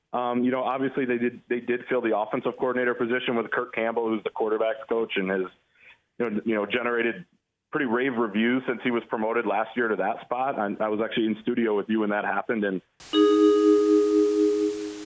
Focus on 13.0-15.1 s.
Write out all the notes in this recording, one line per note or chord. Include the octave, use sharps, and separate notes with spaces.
D#4 G#4